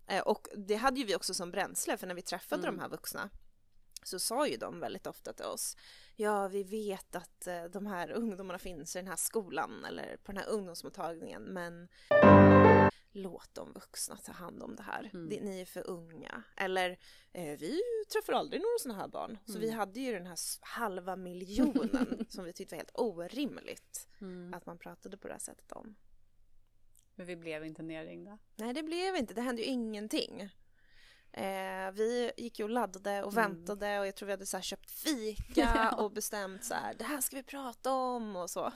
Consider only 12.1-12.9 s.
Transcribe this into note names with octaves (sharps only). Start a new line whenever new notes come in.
D5
G1 G2 G3 C5
C5
A4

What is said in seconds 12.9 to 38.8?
låt de vuxna ta hand om det här, mm. ni är för unga. Eller eh, vi träffar aldrig några sådana här barn. Så mm. vi hade ju den här halva miljonen som vi tyckte var helt orimligt mm. att man pratade på det här sättet om. Men vi blev inte nerringda? Nej det blev inte, det hände ju ingenting. Eh, vi gick ju och laddade och mm. väntade och jag tror vi hade så köpt fika och bestämt så här, det här ska vi prata om och så.